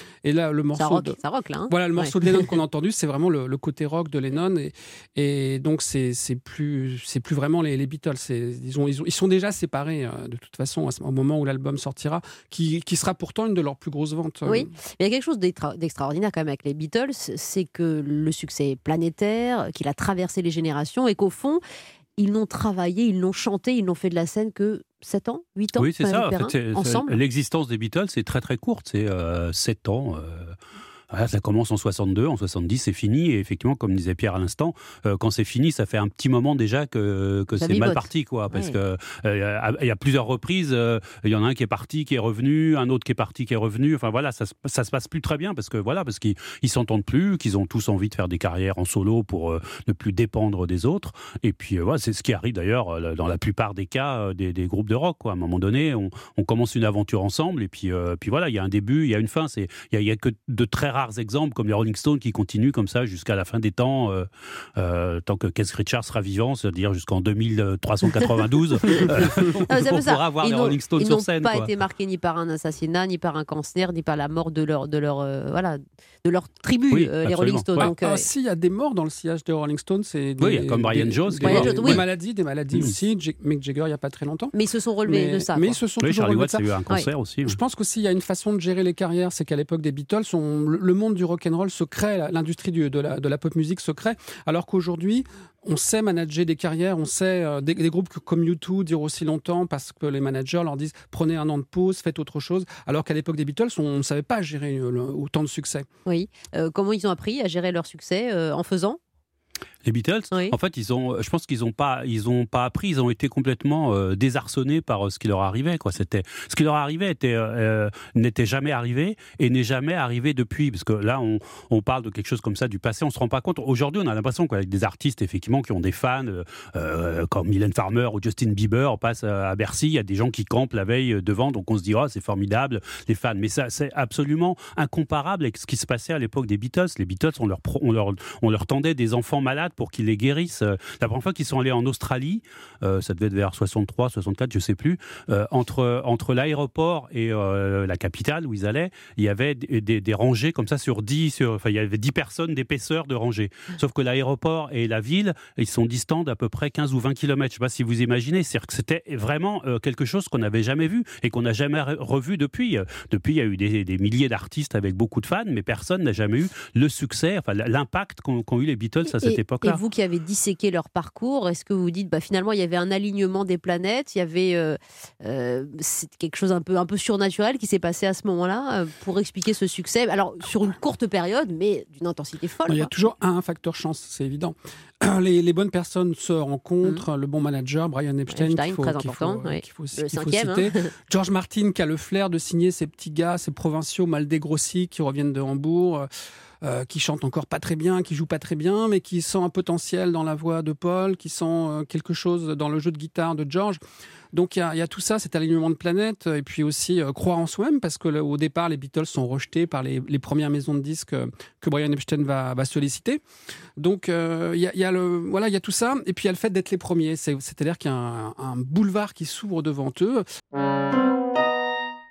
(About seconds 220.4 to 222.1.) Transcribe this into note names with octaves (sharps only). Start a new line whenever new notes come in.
C#3 G3
B3 C4
D#5 A#5